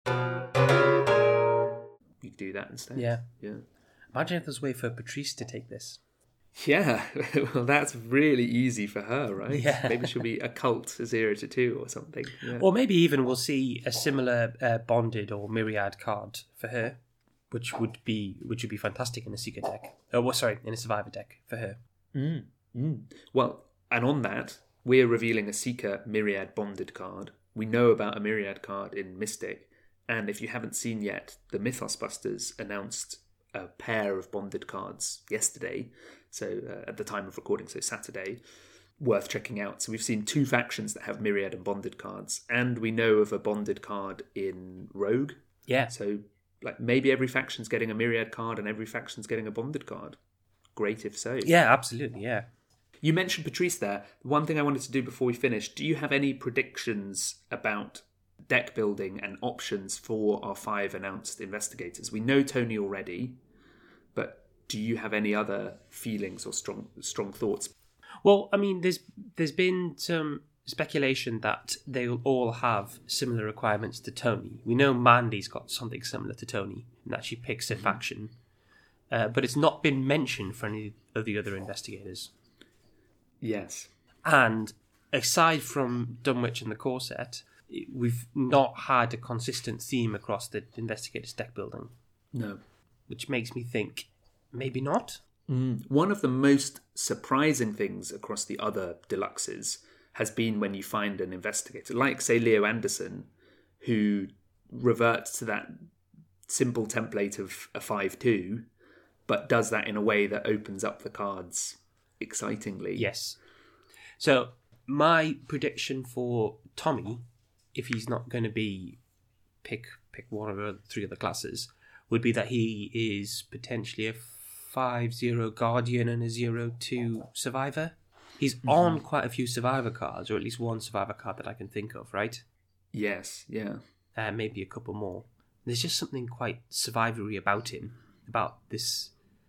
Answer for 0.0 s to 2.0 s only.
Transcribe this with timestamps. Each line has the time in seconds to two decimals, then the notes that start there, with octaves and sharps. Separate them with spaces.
0.06 B2 F3
0.55 C3 C#4 G4 B4
0.69 C#3 E4 F4 G4
1.07 A#2 G#3 A#4 G#5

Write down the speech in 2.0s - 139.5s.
you do that instead. Yeah. Yeah. Imagine if there's a way for Patrice to take this. Yeah, well, that's really easy for her, right? Yeah. Maybe she'll be occult zero to two or something. Yeah. Or maybe even we'll see a similar uh, bonded or myriad card for her, which would be which would be fantastic in a seeker deck. Oh, well, sorry, in a survivor deck for her. Well, and on that, we're revealing a Seeker Myriad Bonded card. We know about a Myriad card in Mystic, and if you haven't seen yet, the Mythos Busters announced a pair of bonded cards yesterday. So uh, at the time of recording, so Saturday, worth checking out. So we've seen two factions that have Myriad and bonded cards, and we know of a bonded card in Rogue. Yeah, So like maybe every faction's getting a Myriad card and every faction's getting a bonded card. Great if so. yeah, absolutely, yeah. You mentioned Patrice there. One thing I wanted to do before we finish do you have any predictions about deck building and options for our five announced investigators? We know Tony already, but do you have any other feelings or strong strong thoughts? Well, I mean, there's there's been some speculation that they'll all have similar requirements to Tony. We know Mandy's got something similar to Tony, and that she picks a faction, uh, but it's not been mentioned for any of the other investigators. Yes. And aside from Dunwich and the Carcosa, we've not had a consistent theme across the investigators deck building, No. which makes me think maybe not. Mm. One of the most surprising things across the other deluxes has been when you find an investigator, like, say, Leo Anderson, who reverts to that simple template of a 5 2, but does that in a way that opens up the cards excitingly. Yes. So my prediction for Tommy, if he's not going to be pick pick one of the three of the classes, would be that he is potentially a five zero guardian and a zero two survivor. He's on quite a few survivor cards, or at least one survivor card that I can think of, right? Yes, yeah. Uh, maybe a couple more. There's just something quite survivory about him, about this